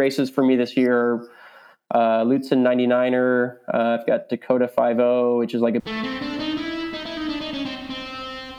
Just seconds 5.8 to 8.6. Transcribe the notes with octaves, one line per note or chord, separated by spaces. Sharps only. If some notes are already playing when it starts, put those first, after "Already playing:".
A3
C4
D4
D#4
E4
D#4
E4
D#4
D4
D#4
C#4
C4
C4